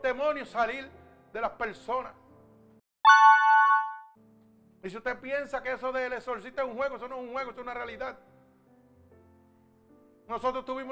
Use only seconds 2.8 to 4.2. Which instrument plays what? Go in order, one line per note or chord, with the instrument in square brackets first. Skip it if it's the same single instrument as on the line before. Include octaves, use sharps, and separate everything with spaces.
[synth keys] A5 C#6 F#6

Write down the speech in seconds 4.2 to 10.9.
Y si usted piensa que eso del exorcista es un juego, eso no es un juego, es una realidad. Nosotros tuvimos